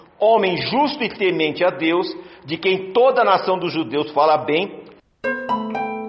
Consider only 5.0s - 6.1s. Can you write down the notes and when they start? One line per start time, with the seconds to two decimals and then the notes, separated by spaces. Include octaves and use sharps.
5.24 B3 C5
5.49 A3 B5
5.74 A3 G5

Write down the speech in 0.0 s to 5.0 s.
homem justo e temente a Deus, de quem toda a nação dos judeus fala bem,